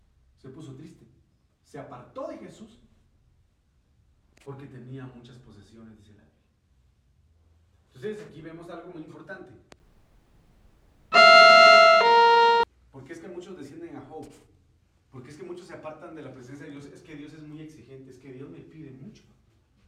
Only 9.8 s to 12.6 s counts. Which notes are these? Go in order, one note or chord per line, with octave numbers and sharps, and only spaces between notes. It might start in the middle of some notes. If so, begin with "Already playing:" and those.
E5 F5
A#4